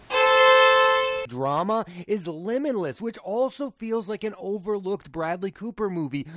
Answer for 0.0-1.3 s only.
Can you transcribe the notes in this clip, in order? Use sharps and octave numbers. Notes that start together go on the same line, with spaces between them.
A4 C5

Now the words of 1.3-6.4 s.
drama is Limitless, which also feels like an overlooked Bradley Cooper movie.